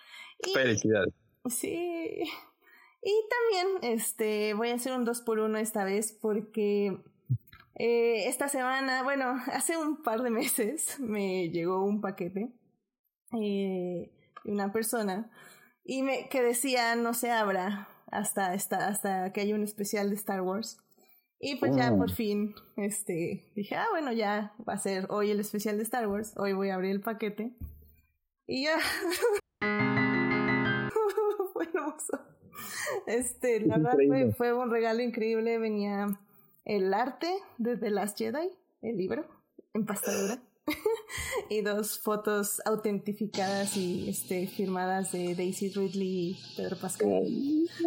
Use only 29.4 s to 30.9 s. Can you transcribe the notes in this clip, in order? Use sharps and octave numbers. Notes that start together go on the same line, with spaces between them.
G#3 B6
C3 C7
C3 B6
F3 B6
G#3 C7
C3 B6
C3 G6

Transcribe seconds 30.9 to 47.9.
fue hermoso. Este, la verdad fue, fue, un regalo increíble, venía el arte de The Last Jedi, el libro en pastadura y dos fotos autentificadas y este firmadas de Daisy Ridley y Pedro Pascal.